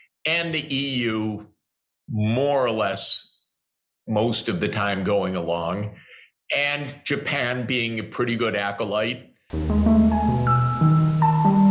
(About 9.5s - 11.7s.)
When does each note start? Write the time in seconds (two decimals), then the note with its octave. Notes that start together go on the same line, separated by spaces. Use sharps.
9.53 D#2
9.70 G#3
9.86 A3
10.12 G#5
10.28 B2
10.47 E6
10.81 D#3
11.22 A5
11.45 G3